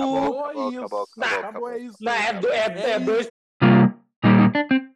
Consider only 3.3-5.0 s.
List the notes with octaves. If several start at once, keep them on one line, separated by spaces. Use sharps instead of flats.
C3 G3 A#3 F4
A#2 G3 A#3 D#4
D#4
D4
C4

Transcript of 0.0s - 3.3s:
Acabou, Acabou, acabou, isso. acabou, Não, acabou, acabou, é isso. Não, é, é- É dois isso.